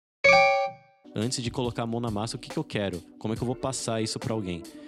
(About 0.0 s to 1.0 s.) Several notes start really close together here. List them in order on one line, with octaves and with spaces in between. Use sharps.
C#5 D6 G5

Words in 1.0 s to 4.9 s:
antes de colocar a mão na massa o que, que eu quero, como é que eu vou passar isso para alguém.